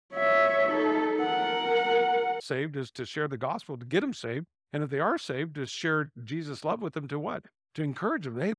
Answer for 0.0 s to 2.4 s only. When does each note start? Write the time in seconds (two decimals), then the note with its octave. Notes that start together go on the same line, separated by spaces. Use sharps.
0.13 C#5 E5
0.68 D#4 A4
1.20 A#4 F#5